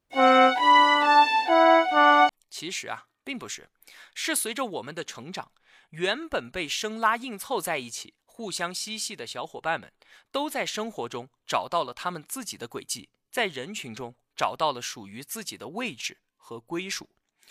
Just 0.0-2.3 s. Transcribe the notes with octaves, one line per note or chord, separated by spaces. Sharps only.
C4 F#5
D4 B5
A5
E4 F#5
D4 F#5